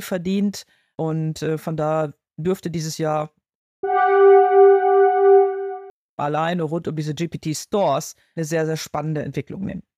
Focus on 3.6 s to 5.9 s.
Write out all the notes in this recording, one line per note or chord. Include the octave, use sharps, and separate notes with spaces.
G4 F#5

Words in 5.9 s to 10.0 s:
alleine rund um diese GPT-Stores eine sehr, sehr spannende Entwicklung nehmen.